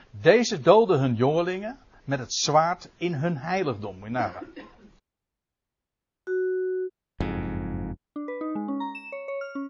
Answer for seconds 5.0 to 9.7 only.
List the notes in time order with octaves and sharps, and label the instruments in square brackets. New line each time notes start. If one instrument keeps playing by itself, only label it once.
[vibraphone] F#4
[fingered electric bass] F#1 F2 G#2
[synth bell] D4
B4
D#4
G#3
C#4
A#5
E7
C#5
C#5
F6
C#4